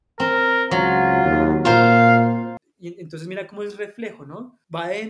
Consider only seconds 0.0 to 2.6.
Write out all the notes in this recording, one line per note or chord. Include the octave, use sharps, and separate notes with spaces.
C4 A#4
C#2 F#3 F4
D#2
A#2 F4 A#4 C5 F5